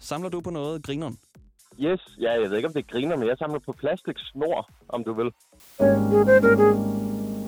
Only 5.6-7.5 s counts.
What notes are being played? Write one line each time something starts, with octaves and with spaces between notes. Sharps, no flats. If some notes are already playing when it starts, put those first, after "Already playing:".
G#1 G#2 G3 A#3 C#4 C#5
G#4
C5
G#1 G#2 G3 A#3 C#4 A#4
G#4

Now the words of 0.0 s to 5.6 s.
Samler du på noget, grineren? Yes, ja, jeg ved ikke, om det griner, men jeg samler på plastiksnor, om du vil.